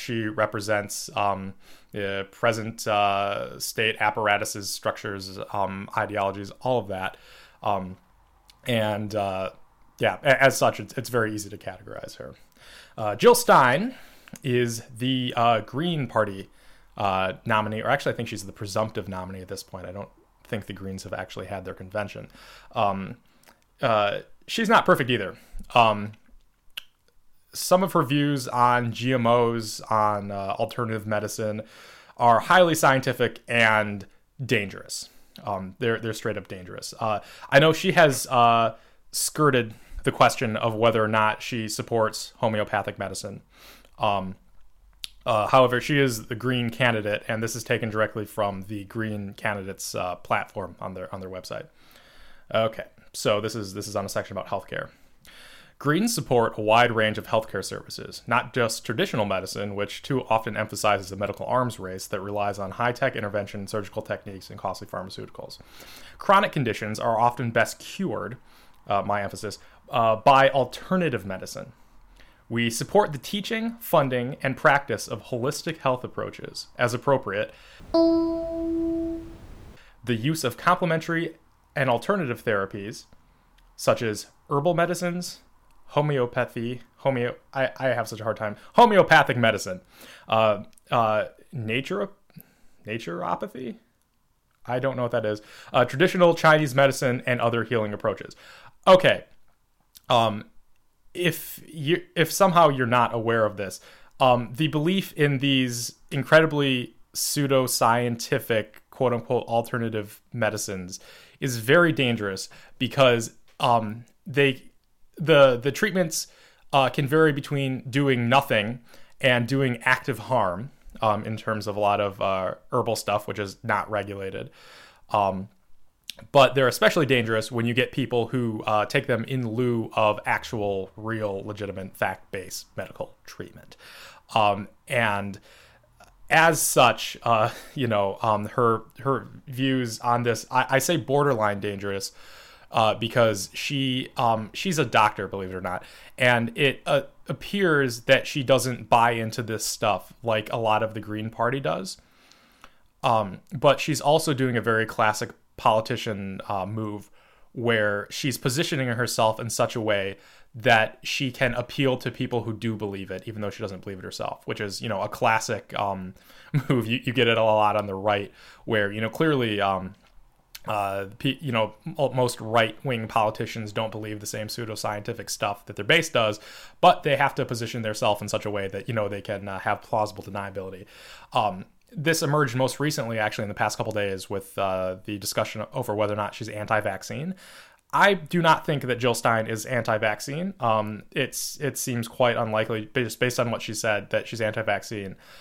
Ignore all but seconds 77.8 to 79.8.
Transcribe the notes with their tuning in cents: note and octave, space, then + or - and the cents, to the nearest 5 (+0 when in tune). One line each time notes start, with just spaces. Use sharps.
E4 +5